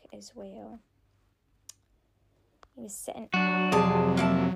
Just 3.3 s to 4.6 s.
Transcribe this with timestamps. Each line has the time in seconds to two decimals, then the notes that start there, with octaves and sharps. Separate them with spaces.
3.34 F#3 D4 F#4
3.72 F2 C3 G#4 D5 A5
4.17 A#3 E4 A5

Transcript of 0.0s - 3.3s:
as well. He was sitting